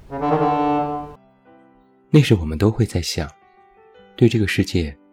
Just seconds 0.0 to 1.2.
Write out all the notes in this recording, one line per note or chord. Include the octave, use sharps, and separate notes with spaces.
C#3
D3
D#3
D3